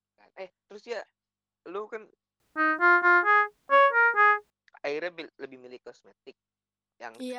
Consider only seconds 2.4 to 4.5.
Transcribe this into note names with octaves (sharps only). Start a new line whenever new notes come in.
D#4
F4
F4
G#4
C#5
A#4
G#4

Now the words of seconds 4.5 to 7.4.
akhirnya bil- lebih milih kosmetik yang Iya.